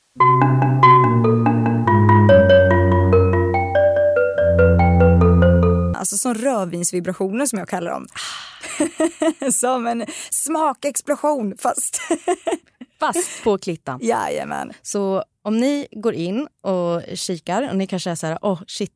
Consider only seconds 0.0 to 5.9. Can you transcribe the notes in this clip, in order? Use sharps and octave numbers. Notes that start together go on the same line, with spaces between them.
C3 F#4
D4
D4
F#4
A#2 D4
A4
D4
D4
G#2 F4
F4
F#2 C#5
C#5
F4
F4
A#4
F4
G5
D5
D5
B4
F2 D5
B4
G5
B4
A4
C5
A4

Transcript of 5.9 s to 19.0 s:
Alltså som rödvinsvibrationer som jag kallar dem. som en smakexplosion fast Fast på klittan. jajamän. Så om ni går in och kikar och ni kanske är så här, åh shit